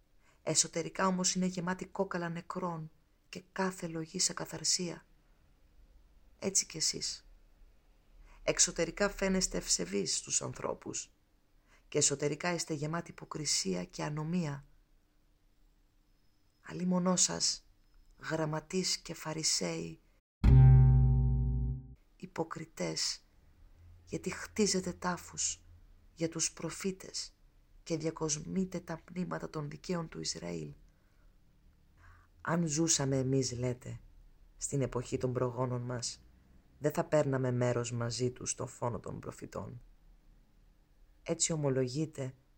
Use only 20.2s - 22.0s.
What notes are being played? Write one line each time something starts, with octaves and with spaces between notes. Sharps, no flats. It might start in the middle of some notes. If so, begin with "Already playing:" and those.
A#1 C3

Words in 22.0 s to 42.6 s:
υποκριτές, γιατί χτίζετε τάφους για τους προφήτες και διακοσμείτε τα πνήματα των δικαίων του Ισραήλ. Αν ζούσαμε εμείς, λέτε, στην εποχή των προγόνων μας, δεν θα παίρναμε μέρος μαζί τους στο φόνο των προφητών. Έτσι ομολογείτε